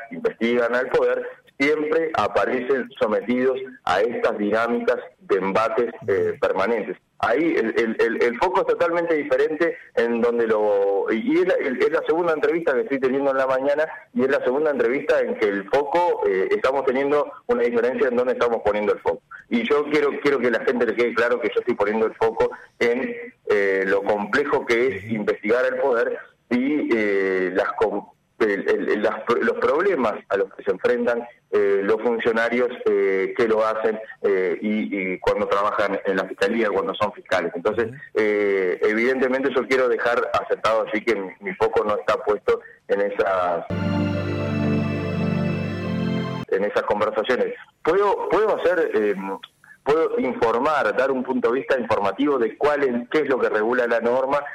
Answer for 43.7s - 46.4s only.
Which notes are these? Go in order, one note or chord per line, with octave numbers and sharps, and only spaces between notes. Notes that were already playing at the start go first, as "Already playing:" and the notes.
Already playing: G2 D3 F3 A3 D4 F5 F6
E5 E6
C3 F3 A3 C5 C6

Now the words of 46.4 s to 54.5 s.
en esas conversaciones. Puedo puedo hacer puedo informar, dar un punto de vista informativo de cuál es, qué es lo que regula la norma